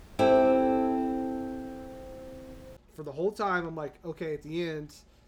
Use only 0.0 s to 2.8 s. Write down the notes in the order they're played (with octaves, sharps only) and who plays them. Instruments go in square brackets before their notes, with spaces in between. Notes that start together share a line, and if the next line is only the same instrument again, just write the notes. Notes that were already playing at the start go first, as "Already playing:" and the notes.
[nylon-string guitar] C4 E4 G4 A4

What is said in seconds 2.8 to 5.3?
For the whole time i'm like okay at the end